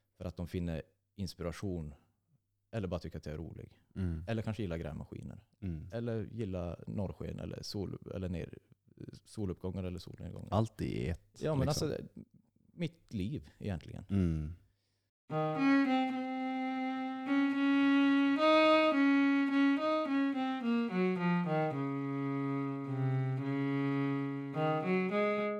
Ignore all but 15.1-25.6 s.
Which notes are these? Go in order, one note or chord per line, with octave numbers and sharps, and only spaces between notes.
D#3
C#4
C4
C4
C#4
C#4
D#4
C#4
C#4
D#4
C#4
C4
A#3
F#3
F3
D#3
C#3
C3
C#3
D#3
F#3
G#3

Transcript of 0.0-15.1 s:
för att de finner inspiration eller bara tycker att jag är rolig. Mm. Eller kanske gillar grävmaskiner. Mm. Eller gillar norrsken eller, sol, eller ner, soluppgångar eller solnedgångar. Allt i ett. ja, men liksom. alltså mitt liv egentligen. Mm.